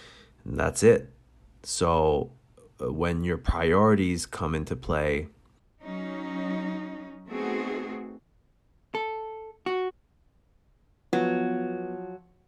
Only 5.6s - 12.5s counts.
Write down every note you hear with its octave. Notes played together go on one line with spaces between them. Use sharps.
F#3 C#4 D#4
A3 B3 C4 D#4 F#4 G#4
A4
F#4
F3 F#3 B3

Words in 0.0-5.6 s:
and that's it. So, uh, when your priorities come into play,